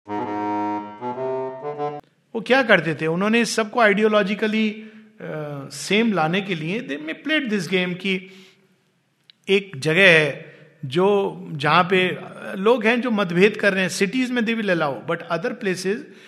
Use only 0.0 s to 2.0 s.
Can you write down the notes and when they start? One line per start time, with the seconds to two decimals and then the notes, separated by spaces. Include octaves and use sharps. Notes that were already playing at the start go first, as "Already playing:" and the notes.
0.08 G#2
0.17 B2
0.24 G#2
1.00 B2
1.16 C3
1.62 D3
1.77 D3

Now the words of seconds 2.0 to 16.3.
वो क्या करते थे? उन्होंने सबको आइडियोलॉजिकली सेम लाने के लिए they may played this game की एक जगह है जो, जहाँ पे लोग हैं जो मतभेद कर रहे हैं। सिटीज़ में they will allow but other places